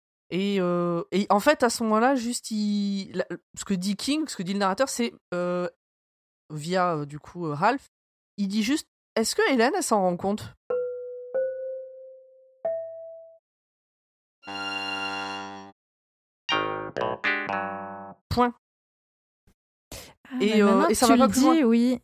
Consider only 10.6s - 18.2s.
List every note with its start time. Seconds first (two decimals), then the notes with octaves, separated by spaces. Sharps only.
10.70 B4
11.35 C5
12.65 E5
14.48 G2 F6
16.49 G#1 D#3 G5 A#5
16.97 B1 A2
17.24 G#3 D4 F#4 G4
17.49 G2 F#3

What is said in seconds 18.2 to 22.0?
Point. Ah, Et, euh, maintenant et que ça va pas le plus loin. dis, oui.